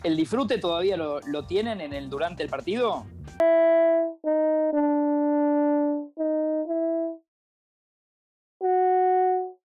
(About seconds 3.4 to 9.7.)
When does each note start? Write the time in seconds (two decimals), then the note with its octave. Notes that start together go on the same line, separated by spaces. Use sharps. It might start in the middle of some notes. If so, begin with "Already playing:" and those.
Already playing: E4
4.25 D#4
4.73 D4
6.19 D#4
6.68 E4
8.62 F#4